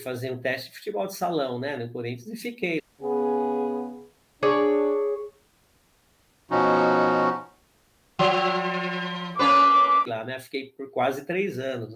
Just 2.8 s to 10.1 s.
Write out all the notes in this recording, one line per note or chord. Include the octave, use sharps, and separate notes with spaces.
C#3 B3 G#4
D4 G#4 C#5 D5
B2 F3 C#4 D#4 F#4
F3
A#3 C#4 B4 D6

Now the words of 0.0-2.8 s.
fazer um teste de futebol de salão, né, no Corinthians, e fiquei